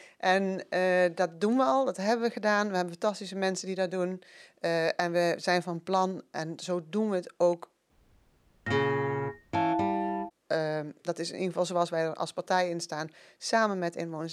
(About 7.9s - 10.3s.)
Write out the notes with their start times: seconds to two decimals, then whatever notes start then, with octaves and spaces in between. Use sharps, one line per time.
8.66 A#2 C#3 A#6
9.53 E3 C#4 E4 F5 A5
9.79 G3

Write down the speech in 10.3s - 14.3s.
Uh, dat is in ieder geval zoals wij er als partij in staan, samen met inwoners.